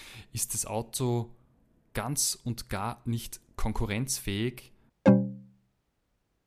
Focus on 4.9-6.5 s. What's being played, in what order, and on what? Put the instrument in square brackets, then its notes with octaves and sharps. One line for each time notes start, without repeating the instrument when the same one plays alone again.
[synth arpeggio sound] B2 G3 C#4 C5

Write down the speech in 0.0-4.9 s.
ist das Auto ganz und gar nicht konkurrenzfähig.